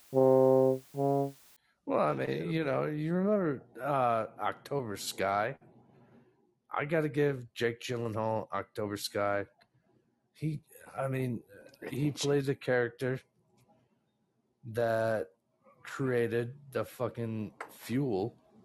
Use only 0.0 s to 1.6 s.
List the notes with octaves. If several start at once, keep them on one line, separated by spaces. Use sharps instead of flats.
C3
C#3